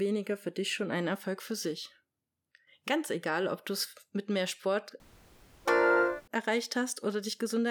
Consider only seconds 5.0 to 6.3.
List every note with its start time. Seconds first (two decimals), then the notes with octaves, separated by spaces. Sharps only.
5.68 A#2 A3 D4 F4 C5 A5 A#5 F6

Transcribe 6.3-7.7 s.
erreicht hast oder dich gesünder